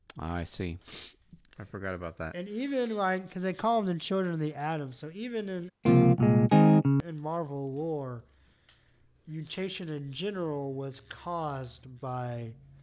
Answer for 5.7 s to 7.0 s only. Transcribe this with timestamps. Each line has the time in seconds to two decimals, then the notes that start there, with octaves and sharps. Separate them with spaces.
5.85 C#2 C3 F3 A#3 F4
6.18 C2 A#2 G#3
6.51 D#3 G#3 C4 D#4 G#4
6.85 C#3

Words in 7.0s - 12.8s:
in Marvel lore, mutation in general was caused by